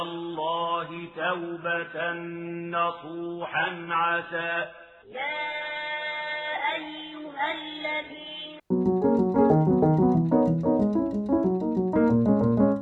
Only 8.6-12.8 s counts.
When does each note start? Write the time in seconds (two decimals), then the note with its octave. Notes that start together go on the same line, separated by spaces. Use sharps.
8.70 F#3 B3
8.86 F#3
9.01 A#3 C#4 G#4
9.18 F#3
9.34 A#3 C#4 G#4
9.50 D#3
9.67 F#3 B3
9.82 D#3
9.98 F#3 B3
10.14 E3
10.31 B3 D#4 A#4 C#5
10.47 E3
10.63 B3 D#4 A#4 C#5
10.79 G#3
10.95 C#4 E4
11.13 G#3
11.29 C#4 E4
11.44 F#3
11.61 A#3 D#4
11.76 F#3
11.93 A#3 D#4
12.10 A#2
12.26 G#3 C#4
12.41 A#2
12.57 G#3 C#4